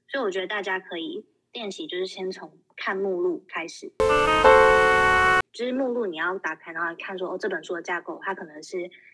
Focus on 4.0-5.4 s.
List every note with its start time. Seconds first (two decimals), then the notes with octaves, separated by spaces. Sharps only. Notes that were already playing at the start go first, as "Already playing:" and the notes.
Already playing: A4 C5
4.09 D4
4.27 D#4
4.44 F#4 A4 C5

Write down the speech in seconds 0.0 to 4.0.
所以我觉得大家可以练习，就是先从看目录开始。